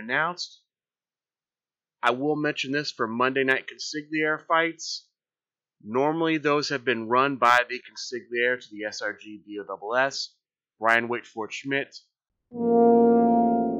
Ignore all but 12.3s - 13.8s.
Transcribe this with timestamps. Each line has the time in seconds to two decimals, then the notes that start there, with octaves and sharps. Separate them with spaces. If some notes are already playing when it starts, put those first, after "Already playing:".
12.53 A1 A2 F3 A#3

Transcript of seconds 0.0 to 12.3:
announced. I will mention this for Monday night consigliere fights. Normally, those have been run by the consigliere to the SRG BOSS, Brian Waitford Schmidt.